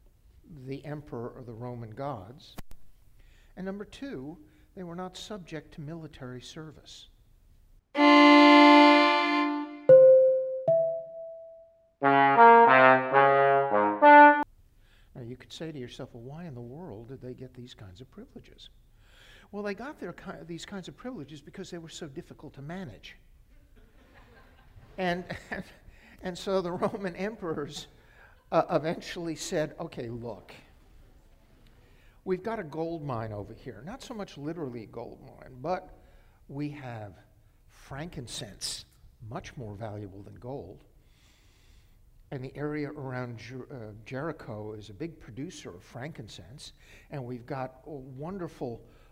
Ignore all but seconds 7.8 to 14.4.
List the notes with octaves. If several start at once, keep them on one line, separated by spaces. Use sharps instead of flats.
D4 F4
C5
E5
C#3
A#3
C3
C#3
G#2
D4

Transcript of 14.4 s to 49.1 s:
Now, you could say to yourself, well, why in the world did they get these kinds of privileges? Well, they got their, these kinds of privileges because they were so difficult to manage. and, and so the Roman emperors uh, eventually said, okay, look, we've got a gold mine over here. Not so much literally a gold mine, but we have frankincense, much more valuable than gold. And the area around Jer- uh, Jericho is a big producer of frankincense. And we've got wonderful